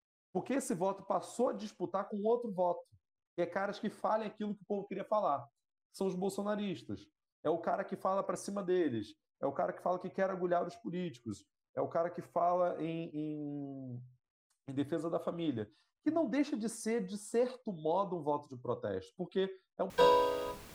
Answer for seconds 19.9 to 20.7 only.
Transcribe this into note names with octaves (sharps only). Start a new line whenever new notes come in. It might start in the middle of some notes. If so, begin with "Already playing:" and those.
C#4 D#4 E4 G#4 B4 G5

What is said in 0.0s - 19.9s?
Porque esse voto passou a disputar com outro voto. É caras que falem aquilo que o povo queria falar. São os bolsonaristas. É o cara que fala para cima deles. É o cara que fala que quer agulhar os políticos é o cara que fala em, em, em, defesa da família, que não deixa de ser, de certo modo, um voto de protesto, porque é um